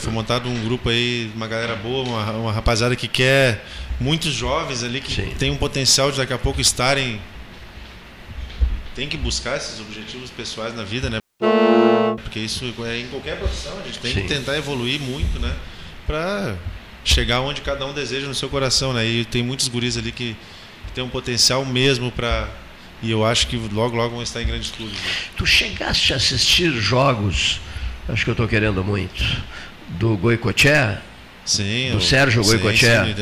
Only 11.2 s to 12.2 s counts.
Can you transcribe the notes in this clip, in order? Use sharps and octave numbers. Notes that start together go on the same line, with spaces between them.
A#2 A3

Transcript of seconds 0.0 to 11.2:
Foi montado um grupo aí, uma galera boa, uma, uma rapaziada que quer. Muitos jovens ali que Sim. tem um potencial de daqui a pouco estarem. Tem que buscar esses objetivos pessoais na vida, né?